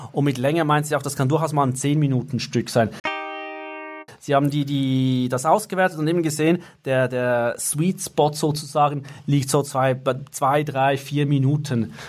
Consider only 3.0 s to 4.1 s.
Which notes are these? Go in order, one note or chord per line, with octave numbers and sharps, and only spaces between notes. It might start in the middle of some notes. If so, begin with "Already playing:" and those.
D#4 G4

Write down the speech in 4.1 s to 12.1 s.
Sie haben die, die, das ausgewertet und eben gesehen, der, der Sweet Spot sozusagen liegt so zwei, zwei drei, vier Minuten.